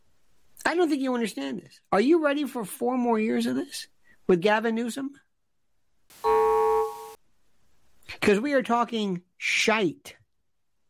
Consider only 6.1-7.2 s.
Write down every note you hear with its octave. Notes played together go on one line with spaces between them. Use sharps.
A4 G#5 A#5 C#6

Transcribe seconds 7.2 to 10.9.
Because we are talking shite.